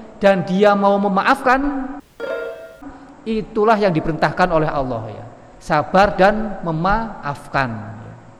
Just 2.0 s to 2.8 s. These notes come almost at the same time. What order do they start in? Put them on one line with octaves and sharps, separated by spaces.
A#4 C#5 C5 E5